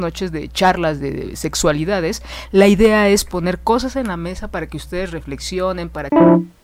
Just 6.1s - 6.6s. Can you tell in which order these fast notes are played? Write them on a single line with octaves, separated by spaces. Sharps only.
D4 E4 F3